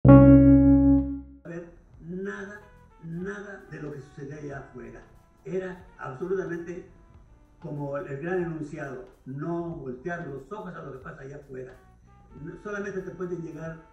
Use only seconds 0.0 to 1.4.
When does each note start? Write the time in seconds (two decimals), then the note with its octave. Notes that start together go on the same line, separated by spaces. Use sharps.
0.05 C2 C#4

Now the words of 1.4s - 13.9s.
ver nada, nada de lo que sucedía allá afuera. Era absolutamente como el gran enunciado, no voltear los ojos a lo que pasa allá afuera. solamente te pueden llegar